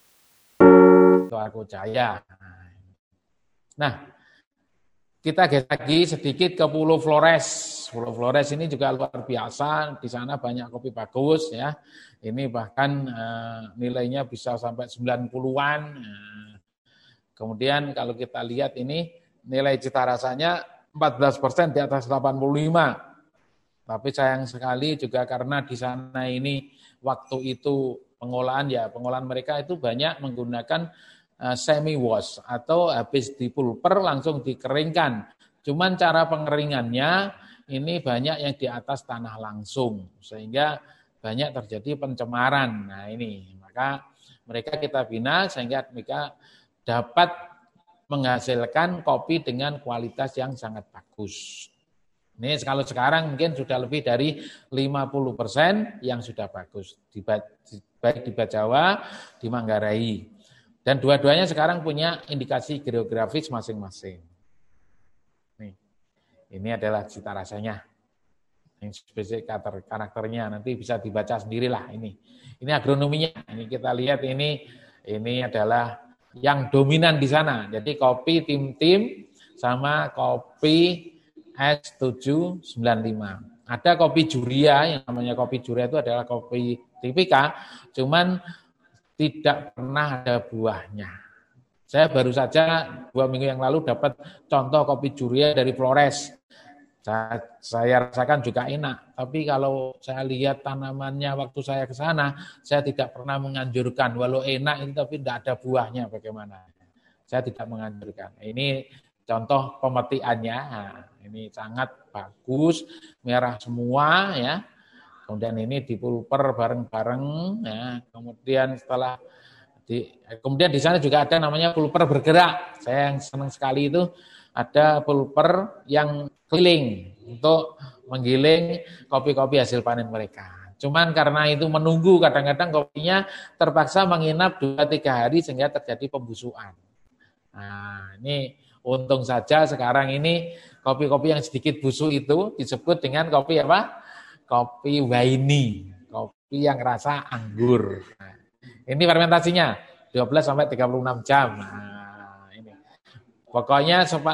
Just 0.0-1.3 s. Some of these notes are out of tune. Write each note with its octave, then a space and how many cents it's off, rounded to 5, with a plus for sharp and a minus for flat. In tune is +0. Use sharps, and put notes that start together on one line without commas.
F#3 +0 C#4 +35 A#4 -35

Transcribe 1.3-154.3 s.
Toarko Jaya. Nah, kita geser lagi sedikit ke Pulau Flores. Pulau Flores ini juga luar biasa. Di sana banyak kopi bagus ya. Ini bahkan uh, nilainya bisa sampai 90-an. Uh, Kemudian kalau kita lihat ini nilai cita rasanya 14 persen di atas 85. Tapi sayang sekali juga karena di sana ini waktu itu pengolahan ya pengolahan mereka itu banyak menggunakan uh, semi wash atau habis dipulper langsung dikeringkan. Cuman cara pengeringannya ini banyak yang di atas tanah langsung sehingga banyak terjadi pencemaran. Nah ini maka mereka kita bina sehingga mereka dapat menghasilkan kopi dengan kualitas yang sangat bagus. Ini kalau sekarang mungkin sudah lebih dari 50% yang sudah bagus, baik di Bajawa, di Manggarai. Dan dua-duanya sekarang punya indikasi geografis masing-masing. Nih, ini adalah cita rasanya. Yang spesifik karakter, karakternya nanti bisa dibaca sendirilah ini. Ini agronominya. Ini kita lihat ini ini adalah yang dominan di sana. Jadi kopi tim-tim sama kopi S795. Ada kopi Juria, yang namanya kopi Juria itu adalah kopi tipika, cuman tidak pernah ada buahnya. Saya baru saja dua minggu yang lalu dapat contoh kopi Juria dari Flores. Saya, saya rasakan juga enak, tapi kalau saya lihat tanamannya waktu saya ke sana, saya tidak pernah menganjurkan. Walau enak ini tapi tidak ada buahnya bagaimana. Saya tidak menganjurkan. Ini contoh pemetiannya. Nah, ini sangat bagus, merah semua ya. Kemudian ini dipulper bareng-bareng ya. Kemudian setelah di, kemudian di sana juga ada namanya pulper bergerak. Saya yang senang sekali itu ada pulper yang keliling untuk menggiling kopi-kopi hasil panen mereka. Cuman karena itu menunggu kadang-kadang kopinya terpaksa menginap 2-3 hari sehingga terjadi pembusukan. Nah ini untung saja sekarang ini kopi-kopi yang sedikit busuk itu disebut dengan kopi apa? Kopi waini, kopi yang rasa anggur. Nah, ini fermentasinya 12 sampai 36 jam. Nah, Pokoknya